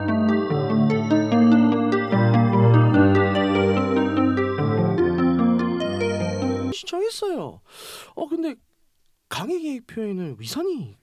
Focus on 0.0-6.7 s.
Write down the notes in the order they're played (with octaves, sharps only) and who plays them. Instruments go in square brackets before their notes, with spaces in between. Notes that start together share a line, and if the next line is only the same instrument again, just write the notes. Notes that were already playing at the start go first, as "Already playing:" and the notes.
Already playing: [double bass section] G2 [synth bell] D#4
[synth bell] A3
G4
[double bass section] A2 [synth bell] D3
[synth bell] A3
[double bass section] A2 [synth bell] A4
[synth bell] D#4
A#3
D4
A#3
G4
[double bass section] A#2 [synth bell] G3
[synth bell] A#3
[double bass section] A#2 [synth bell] G3
[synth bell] D#4
[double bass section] G2 [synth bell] D4
[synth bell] G4
D5
A#4
C4
D#4
C4
G4
[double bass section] A2 [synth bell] D3
[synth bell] F3
[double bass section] F2 [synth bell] F4
[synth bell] C4
A#3
F4
[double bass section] G2 [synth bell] D#5
[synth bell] A#4
F3
C4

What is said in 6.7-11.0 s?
신청했어요. 어, 근데 강의 계획 표에는 위선희